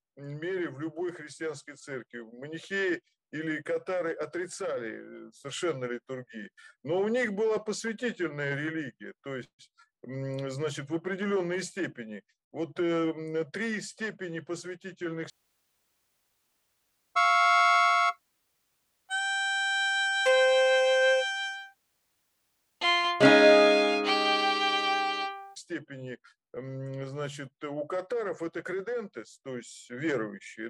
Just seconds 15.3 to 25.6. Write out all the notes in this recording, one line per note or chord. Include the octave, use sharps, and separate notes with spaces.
F5 C#6 E6
G5
C5
F4 C6
G#3 C#4 D#4 F5 G#5
G4 G5